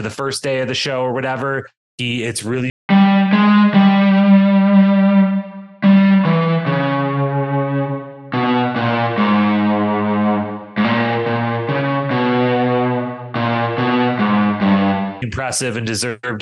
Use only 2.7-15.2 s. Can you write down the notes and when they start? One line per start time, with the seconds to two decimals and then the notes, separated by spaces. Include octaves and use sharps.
2.90 G3
3.33 G#3
3.74 G3
5.84 G3
6.25 E3
6.66 C#3
8.34 B2
8.76 A#2
9.18 G#2
10.78 G#2
10.84 A#2
11.26 A#2
11.69 C#3
12.11 B2
13.35 A#2
13.78 B2
14.19 G#2
14.61 G2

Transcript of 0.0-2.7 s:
the first day of the show or whatever, he it's really